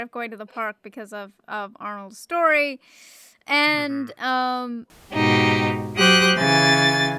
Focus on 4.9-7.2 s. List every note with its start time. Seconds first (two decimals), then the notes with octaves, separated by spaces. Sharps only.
5.14 G#2 B2 D#4 G4
5.97 F#3 G4 C5 D#6 F#6
6.36 C#3 E3 G#5 A6